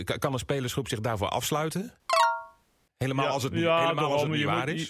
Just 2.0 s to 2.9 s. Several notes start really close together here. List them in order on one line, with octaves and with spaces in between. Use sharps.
C6 E5 C#6 A#5 F6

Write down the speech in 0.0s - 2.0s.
Kan- een spelersgroep zich daarvoor afsluiten?